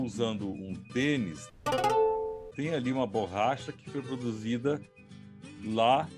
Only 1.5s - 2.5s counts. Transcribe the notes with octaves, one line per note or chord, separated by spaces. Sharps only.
D4
C4
F#4
G#4
A4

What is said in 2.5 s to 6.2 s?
tem ali uma borracha que foi produzida lá